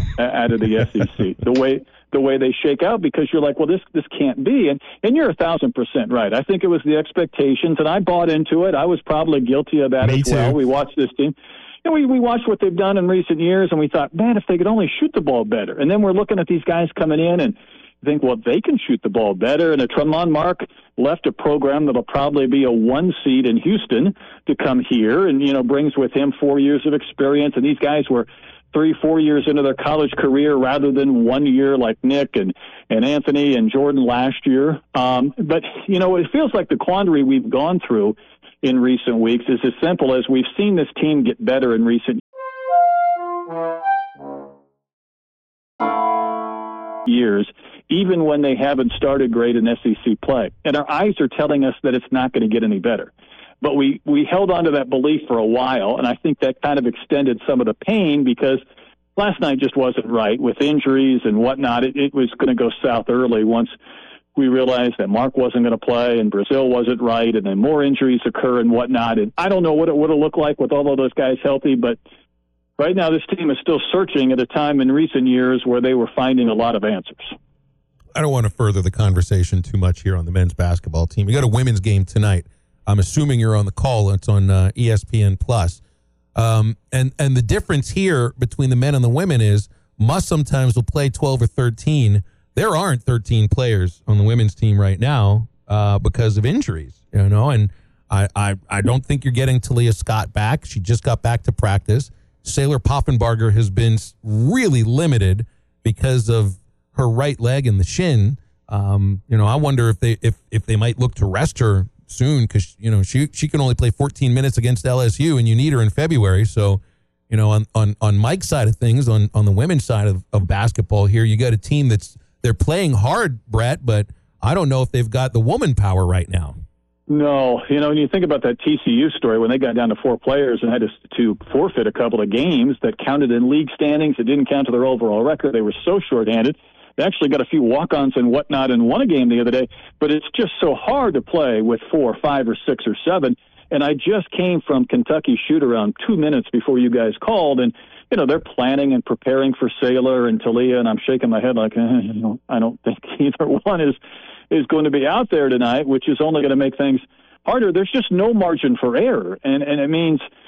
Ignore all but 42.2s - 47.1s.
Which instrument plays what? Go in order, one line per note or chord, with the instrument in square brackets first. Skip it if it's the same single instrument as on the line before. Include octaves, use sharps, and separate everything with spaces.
[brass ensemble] C5
F5
F4
E3
G5
C#2
[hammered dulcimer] A3 E4 F5 F#5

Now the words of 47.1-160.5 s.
years, even when they haven't started great in SEC play. And our eyes are telling us that it's not going to get any better. But we, we held on to that belief for a while, and I think that kind of extended some of the pain because last night just wasn't right with injuries and whatnot. It, it was going to go south early once we realized that Mark wasn't going to play and Brazile wasn't right, and then more injuries occur and whatnot. And I don't know what it would have looked like with all of those guys healthy, but right now this team is still searching at a time in recent years where they were finding a lot of answers. I don't want to further the conversation too much here on the men's basketball team. We got a women's game tonight. I'm assuming you're on the call. It's on uh, ESPN Plus. Um, and and the difference here between the men and the women is Muss sometimes will play 12 or 13. There aren't 13 players on the women's team right now uh, because of injuries. You know, and I, I I don't think you're getting Taliah Scott back. She just got back to practice. Saylor Poffenbarger has been really limited because of her right leg and the shin. Um, you know, I wonder if they if if they might look to rest her soon because you know she she can only play 14 minutes against LSU and you need her in February. So, you know, on on on Mike's side of things, on on the women's side of, of basketball here, you got a team that's they're playing hard, Brett, but I don't know if they've got the woman power right now. No, you know, when you think about that TCU story, when they got down to four players and had to, to forfeit a couple of games that counted in league standings, it didn't count to their overall record. They were so shorthanded. They actually got a few walk-ons and whatnot and won a game the other day. But it's just so hard to play with four, five, or six, or seven. And I just came from Kentucky shoot around two minutes before you guys called, and you know they're planning and preparing for Saylor and Taliah, and I'm shaking my head like, eh, you know, I don't think either one is is going to be out there tonight, which is only going to make things harder. There's just no margin for error, and and it means